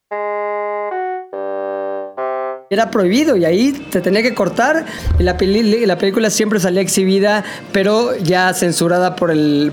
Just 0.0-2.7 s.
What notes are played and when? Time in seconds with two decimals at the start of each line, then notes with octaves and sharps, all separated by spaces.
0.11 G#3
0.91 F#4
1.33 G2
2.17 C3